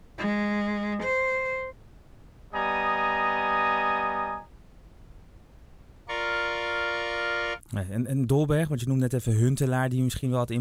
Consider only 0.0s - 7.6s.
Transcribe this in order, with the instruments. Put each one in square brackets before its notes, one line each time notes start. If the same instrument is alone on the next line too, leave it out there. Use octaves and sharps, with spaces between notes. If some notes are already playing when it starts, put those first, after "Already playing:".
[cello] G#3
C5
[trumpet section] G3 B3 D#5 G#5 A#5 D#6
[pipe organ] F4 A#4 D5 C#6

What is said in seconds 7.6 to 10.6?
Nee, en, en Dolberg, want je noemde net even Huntelaar die misschien wel had in